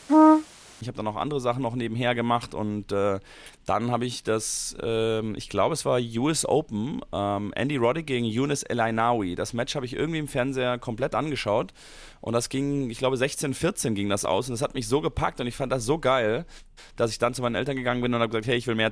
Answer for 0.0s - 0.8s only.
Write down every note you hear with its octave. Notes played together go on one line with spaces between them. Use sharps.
C#4
D#4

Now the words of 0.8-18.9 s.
Ich habe dann auch andere Sachen noch nebenher gemacht und äh, dann habe ich das, äh, ich glaube, es war US Open, ähm, Andy Roddick gegen Yunus El Ainawi. Das Match habe ich irgendwie im Fernseher komplett angeschaut und das ging, ich glaube, 16, 14 ging das aus und das hat mich so gepackt und ich fand das so geil, dass ich dann zu meinen Eltern gegangen bin und habe gesagt, hey, ich will mehr